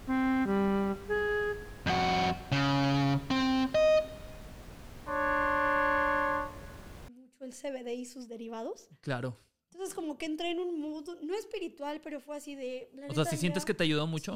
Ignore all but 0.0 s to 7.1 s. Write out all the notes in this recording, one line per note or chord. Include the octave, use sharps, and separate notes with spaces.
C4
G3
G#4
F2 F#4
C#3
C4
D#5
D4 C#5 C6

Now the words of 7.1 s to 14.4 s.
mucho el CBD y sus derivados Claro. entonces como que entré en un mood, no espiritual, pero fue así de... O sea, si sientes que te ayudó mucho.